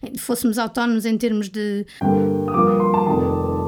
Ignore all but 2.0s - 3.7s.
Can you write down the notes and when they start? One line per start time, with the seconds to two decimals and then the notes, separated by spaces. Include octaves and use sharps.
2.01 G2 D3 G3 A#3 G5
2.48 D#6
2.54 G2 F3 A#3 F4 D6
2.67 D#6
2.80 C6
2.94 A5
3.07 F1 F2 D#3 A5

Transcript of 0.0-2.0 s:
fôssemos autónomos em termos de,